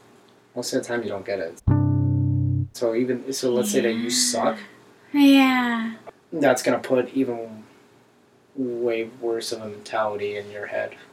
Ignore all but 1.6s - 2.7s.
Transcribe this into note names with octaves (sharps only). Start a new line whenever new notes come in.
G2 C3 D4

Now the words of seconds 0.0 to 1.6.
most of the time you don't get it.